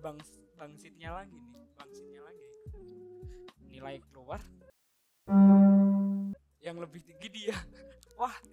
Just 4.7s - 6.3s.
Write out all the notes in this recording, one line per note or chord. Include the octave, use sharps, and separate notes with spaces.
G3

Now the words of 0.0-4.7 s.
bangs bangsitnya lagi nih bangsitnya lagi. Nilai keluar